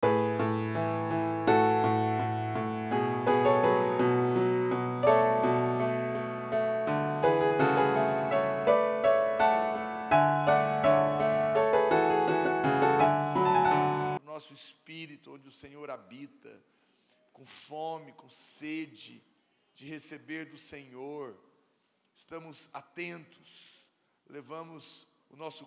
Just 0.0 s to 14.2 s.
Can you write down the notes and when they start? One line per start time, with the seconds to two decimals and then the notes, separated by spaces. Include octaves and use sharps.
0.03 A2 G#4 B4
0.39 A2
0.75 E3
1.11 E3
1.47 A2 F#4 A4
1.84 A2
2.19 A2
2.55 A2
2.91 B2 G#4
3.27 B2 G#4 B4
3.45 A4 C#5
3.63 F#3 G#4 B4
3.99 B2
4.36 F#3
4.71 B2
5.03 D5
5.07 A3 A4 C#5
5.43 B2
5.80 A3
6.15 A3
6.52 A3
6.87 D3
7.23 E3 G#4 B4
7.41 G#4
7.51 G#4
7.59 C#3 F#4 A4
7.77 G#4 B4
7.95 A3
8.31 A3 C#5 E5
8.67 A3 B4 D5
9.04 A3 C#5 E5
9.39 A3 F#5 A5
9.75 A3
10.11 D3 E5 G#5
10.47 A3 D5 F#5
10.84 D3 C#5 E5
11.20 A3
11.55 A3 A4 C#5
11.73 G#4 B4
11.91 E3 F#4 A4
12.10 G#4
12.28 E3 F#4
12.45 F#4
12.64 C#3 G#4
12.82 F#4 A4
12.99 D3 E5 G#5
13.35 F#3 B5
13.45 A5
13.55 G#5
13.64 F#5 A5
13.71 D3